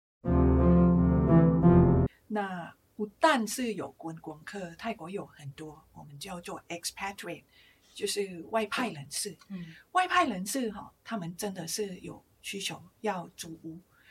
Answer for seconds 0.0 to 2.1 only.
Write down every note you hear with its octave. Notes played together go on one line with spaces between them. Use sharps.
D2 C3 F3
F3
D2 C3
E3
F1 E2 C3 F3